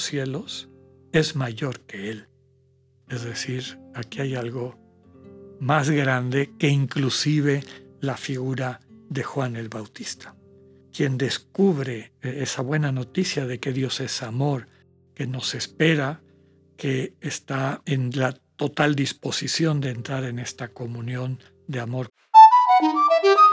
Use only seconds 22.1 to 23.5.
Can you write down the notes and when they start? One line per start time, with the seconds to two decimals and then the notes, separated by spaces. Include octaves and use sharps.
22.34 A5
22.51 B5
22.68 F#5
22.81 D#4
22.95 D6
23.10 E5
23.23 G4
23.37 D#6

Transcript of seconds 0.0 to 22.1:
cielos es mayor que él. Es decir, aquí hay algo más grande que inclusive la figura de Juan el Bautista, quien descubre eh, esa buena noticia de que Dios es amor, que nos espera, que está en la total disposición de entrar en esta comunión de amor